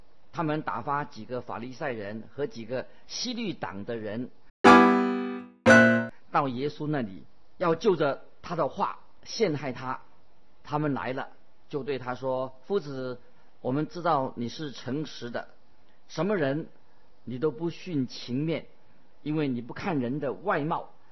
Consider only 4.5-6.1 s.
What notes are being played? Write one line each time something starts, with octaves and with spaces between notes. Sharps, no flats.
G3 B3 E4 G#5 D6 F6
A#2 C5 E5 F#6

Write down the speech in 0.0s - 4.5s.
他们打发几个法利赛人和几个西律党的人